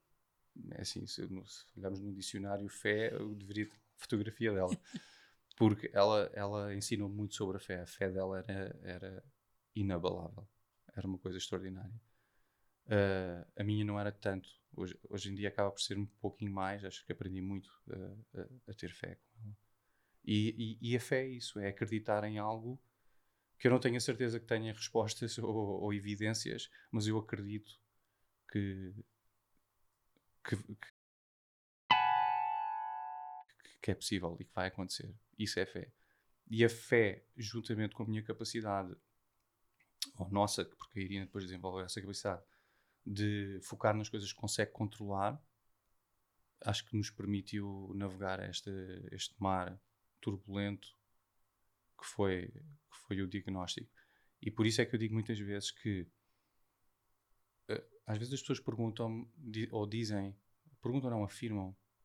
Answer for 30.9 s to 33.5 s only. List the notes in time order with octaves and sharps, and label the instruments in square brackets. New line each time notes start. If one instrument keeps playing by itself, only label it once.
[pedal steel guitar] F#5 G#5 A5 B5